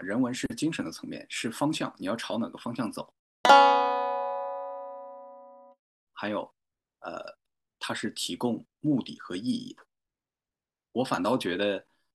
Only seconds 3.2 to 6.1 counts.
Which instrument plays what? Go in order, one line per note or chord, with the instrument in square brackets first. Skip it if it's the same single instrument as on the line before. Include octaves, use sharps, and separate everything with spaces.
[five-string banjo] B3 C#4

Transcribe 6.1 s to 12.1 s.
还有，呃，它是提供目的和意义的。我反倒觉得，